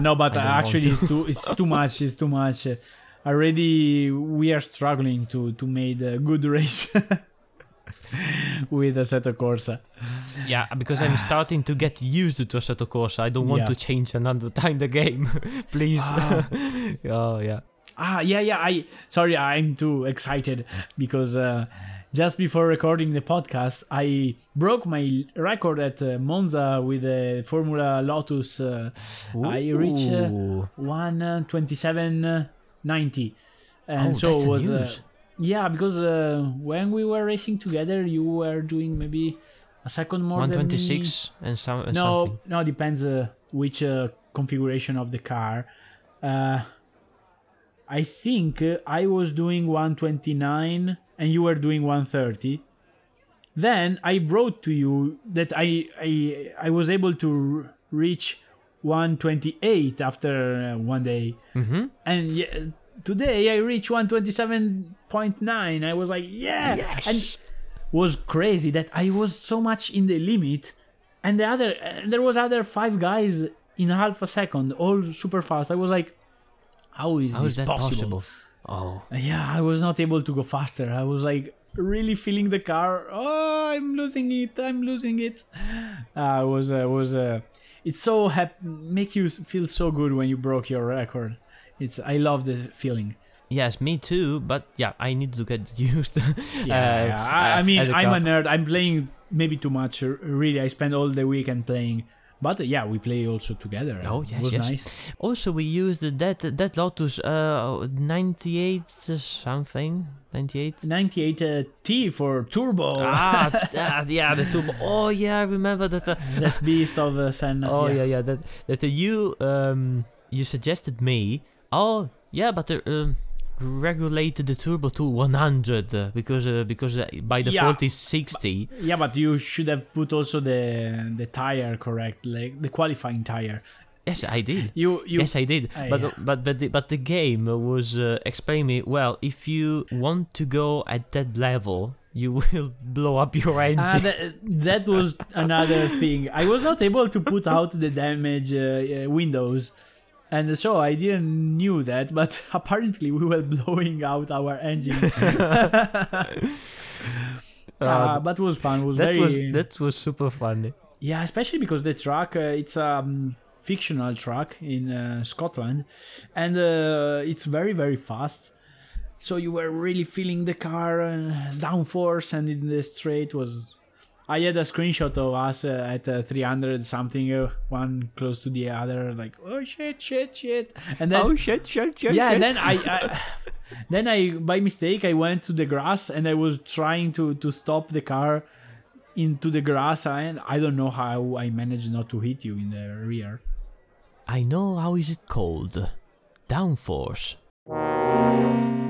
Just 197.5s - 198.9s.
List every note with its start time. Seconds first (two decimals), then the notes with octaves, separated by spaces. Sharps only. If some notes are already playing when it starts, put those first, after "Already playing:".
197.69 D#2 B2 D#3
198.07 C3 A#3